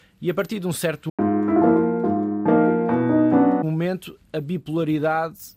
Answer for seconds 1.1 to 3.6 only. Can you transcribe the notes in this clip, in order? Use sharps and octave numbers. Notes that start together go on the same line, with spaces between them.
G#2 F4
E4
F4
F3 A#3 E4
F4
G#2 F4
F3 A#3 D#4
F4
B2 E4
D#4
F#3 B3 C#4 D4